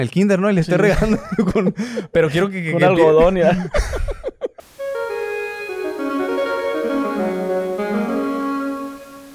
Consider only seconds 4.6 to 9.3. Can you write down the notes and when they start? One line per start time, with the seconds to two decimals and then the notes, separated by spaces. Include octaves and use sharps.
4.79 C#5
4.94 A#4
5.09 G#4
5.69 F#4
5.84 D#4
5.99 C#4
6.09 C#4
6.19 F#4
6.28 A#4
6.37 C#5
6.45 A#4
6.59 C#5
6.74 D#4
6.84 A#3
6.89 C#4
7.04 G#3
7.19 F#3
7.48 F#3
7.78 G#3
7.93 A#3
8.08 C#4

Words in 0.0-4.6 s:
el kinder, ¿no? Y le estoy regando con... Pero quiero que... que- Con que- algodón ya.